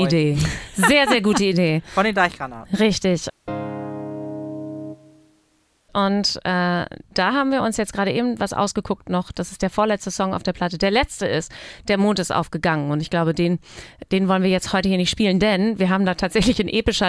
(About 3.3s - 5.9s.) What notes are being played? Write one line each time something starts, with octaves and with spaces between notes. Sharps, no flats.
G#2 C#3 G#3 D#4 C5 F5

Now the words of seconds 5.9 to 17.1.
Und äh, da haben wir uns jetzt gerade eben was ausgeguckt noch. Das ist der vorletzte Song auf der Platte. Der letzte ist Der Mond ist aufgegangen. Und ich glaube, den, den wollen wir jetzt heute hier nicht spielen, denn wir haben da tatsächlich in epischer